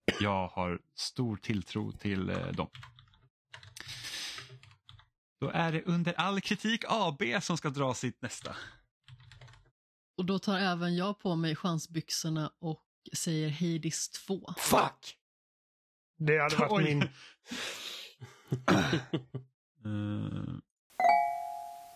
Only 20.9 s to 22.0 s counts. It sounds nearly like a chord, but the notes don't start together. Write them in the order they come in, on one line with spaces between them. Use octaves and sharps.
F#5 F5 G#5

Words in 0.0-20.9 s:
jag har stor tilltro till eh, dem. Då är det under all kritik AB som ska dra sitt nästa. Och då tar även jag på mig chansbyxorna och säger Hades 2. Fuck! Det hade varit Oj. min... uh...